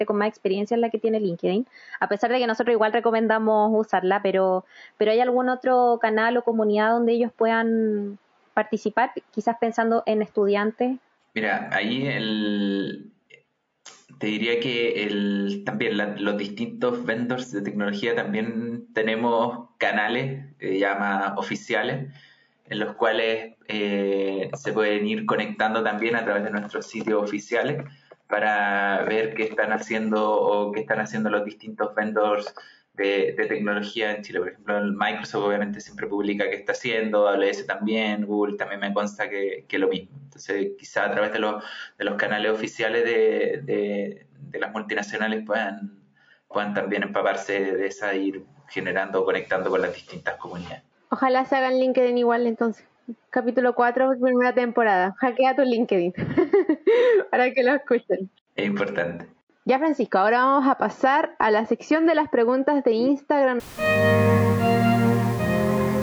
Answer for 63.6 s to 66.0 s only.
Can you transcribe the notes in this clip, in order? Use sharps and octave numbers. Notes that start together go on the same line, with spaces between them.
G#2 D#3 G3 A#3 D#5
A#2 G3 A#3 F5
F2 C3 F3 G#3 D#5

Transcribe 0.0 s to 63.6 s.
con más experiencia es la que tiene LinkedIn, a pesar de que nosotros igual recomendamos usarla, pero, pero ¿hay algún otro canal o comunidad donde ellos puedan participar, quizás pensando en estudiantes? Mira, ahí el, te diría que el, también los distintos vendors de tecnología también tenemos canales, eh, llama oficiales, en los cuales eh, se pueden ir conectando también a través de nuestros sitios oficiales para ver qué están haciendo o qué están haciendo los distintos vendors de, tecnología en Chile. Por ejemplo, Microsoft obviamente siempre publica qué está haciendo, AWS también, Google también me consta que, que lo mismo. Entonces, quizá a través de los, de los canales oficiales de, de, las multinacionales puedan, puedan también empaparse de esa ir generando o conectando con las distintas comunidades. Ojalá se hagan LinkedIn igual entonces. Capítulo 4, primera temporada. Hackea tu LinkedIn para que lo escuchen. Es importante. Ya Francisco, ahora vamos a pasar a la sección de las preguntas de Instagram